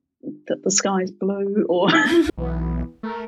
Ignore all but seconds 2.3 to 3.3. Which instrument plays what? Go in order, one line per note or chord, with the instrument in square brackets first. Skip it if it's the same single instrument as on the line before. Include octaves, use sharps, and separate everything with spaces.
[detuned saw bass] B1 [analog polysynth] E3 B3
[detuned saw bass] A3 [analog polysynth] A#4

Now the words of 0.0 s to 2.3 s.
that the sky's blue or